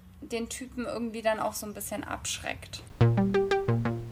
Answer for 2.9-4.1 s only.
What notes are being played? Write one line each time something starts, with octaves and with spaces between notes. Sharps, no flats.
A#2
G3
G4
G4
A#2
A#2